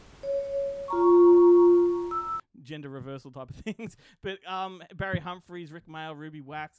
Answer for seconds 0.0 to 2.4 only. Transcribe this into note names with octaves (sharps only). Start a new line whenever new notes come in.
C#5
F4 A#5 C#6
E6